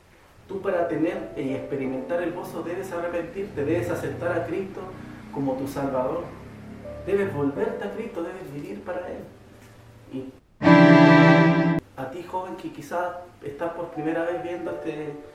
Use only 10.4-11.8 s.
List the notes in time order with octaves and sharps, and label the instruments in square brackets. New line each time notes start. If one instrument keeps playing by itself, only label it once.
[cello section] C#3 E3 F3 D4 E4 G4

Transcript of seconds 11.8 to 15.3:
a ti joven que quizás estás por primera vez viendo este,